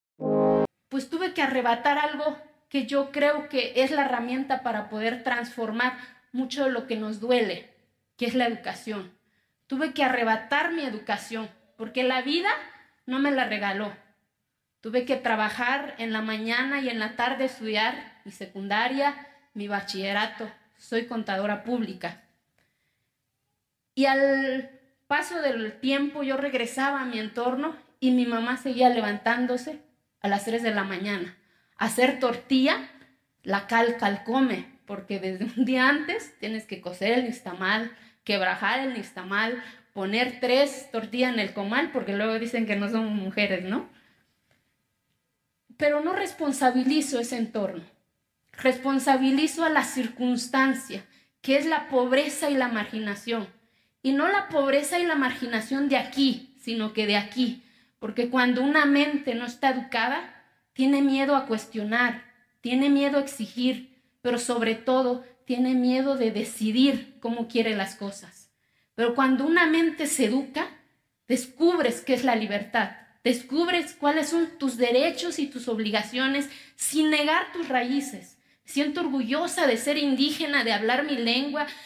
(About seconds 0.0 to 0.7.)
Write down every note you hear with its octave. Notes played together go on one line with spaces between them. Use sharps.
D#3 G#3 C4